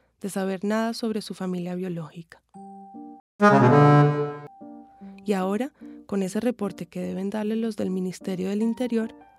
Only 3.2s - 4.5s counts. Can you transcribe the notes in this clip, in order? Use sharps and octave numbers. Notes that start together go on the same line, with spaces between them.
G#3
C#3
B2
D3